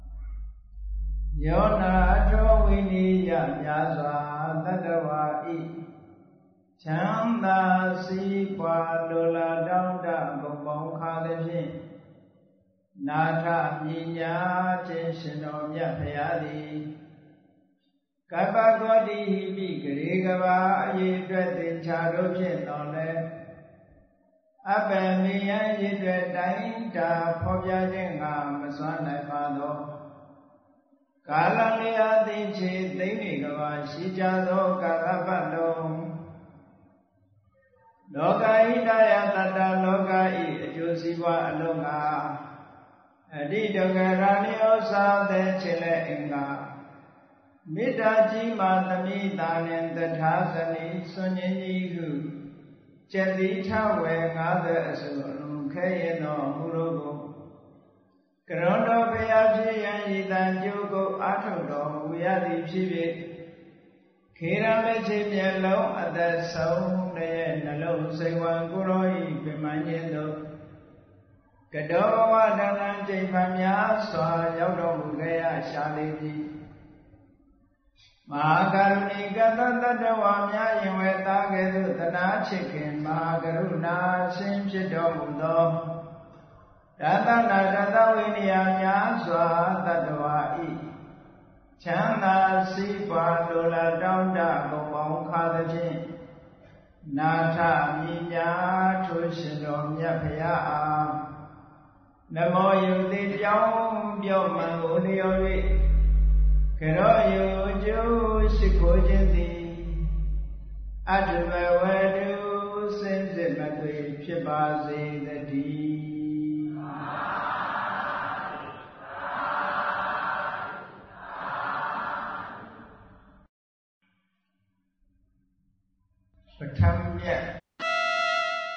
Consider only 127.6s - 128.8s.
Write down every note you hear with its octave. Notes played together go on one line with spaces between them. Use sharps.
E5 F5